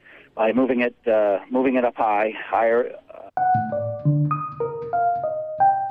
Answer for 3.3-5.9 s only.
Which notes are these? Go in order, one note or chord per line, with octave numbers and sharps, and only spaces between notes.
F#5
A2
D5
D3
D#6
A#4
F5
D#5
G5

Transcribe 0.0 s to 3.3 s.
by moving it uh, moving it up high, higher,